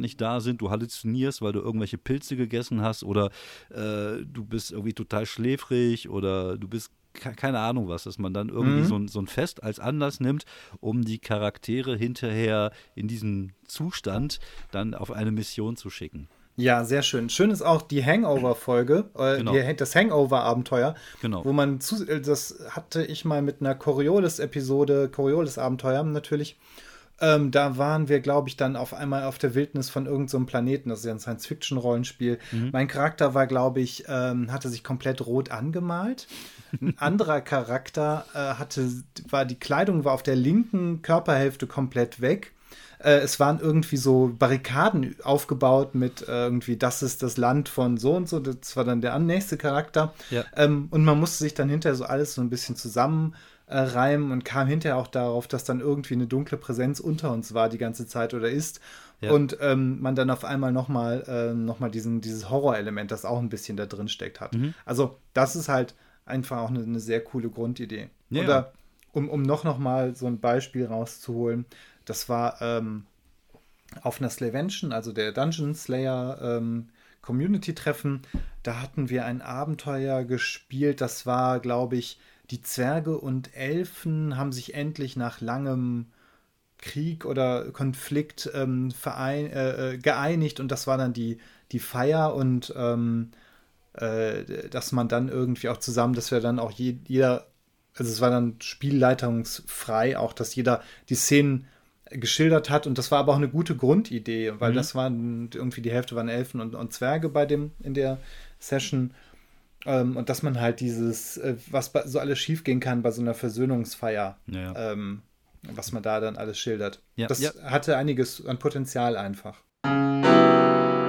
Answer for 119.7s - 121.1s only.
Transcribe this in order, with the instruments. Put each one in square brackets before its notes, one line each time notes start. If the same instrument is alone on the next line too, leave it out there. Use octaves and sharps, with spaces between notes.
[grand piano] C#3
F#3 B3 E4 G4